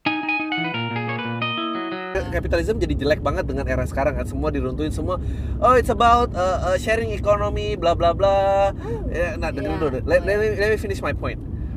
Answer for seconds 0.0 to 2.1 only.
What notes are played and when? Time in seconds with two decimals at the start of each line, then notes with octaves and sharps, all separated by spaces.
0.06 D#4 G#5
0.23 D#4
0.29 G#5
0.40 D#4
0.52 F#5
0.58 E3
0.64 B4
0.74 A#2 A#4
0.91 A#2
0.96 G#4
1.07 A#3 C#5
1.19 B4
1.25 A#2
1.41 A#3 D#5
1.57 E4
1.75 F#3
1.92 F#3